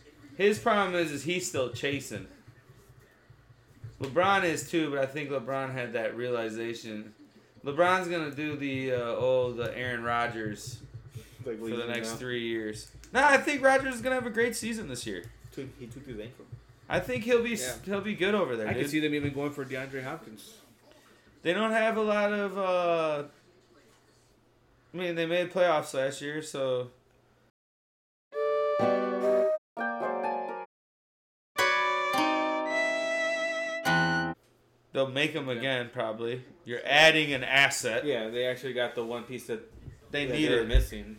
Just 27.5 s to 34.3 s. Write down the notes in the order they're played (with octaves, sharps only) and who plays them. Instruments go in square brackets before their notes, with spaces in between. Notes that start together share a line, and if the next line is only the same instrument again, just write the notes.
[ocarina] A4 [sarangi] D5
[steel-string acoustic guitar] G3 B3 F#4 [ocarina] D#5
[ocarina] G4 [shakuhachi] D#5
[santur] A#3 D5 G5
F#3 G#3 C5 D5
G#5 A5
A#4 D5
[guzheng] F#4 B4 C#5 [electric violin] D5
[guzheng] C4 D#4
[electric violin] E5 B6
[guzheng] E2 C4 [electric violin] F#6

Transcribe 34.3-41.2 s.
They'll make him again, probably. You're adding an asset. Yeah, they actually got the one piece that They that need were missing.